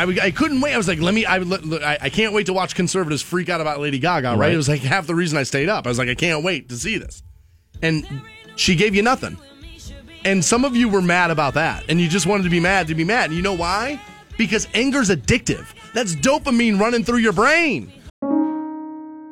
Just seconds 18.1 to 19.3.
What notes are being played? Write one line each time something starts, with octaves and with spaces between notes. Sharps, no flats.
C#4
D#4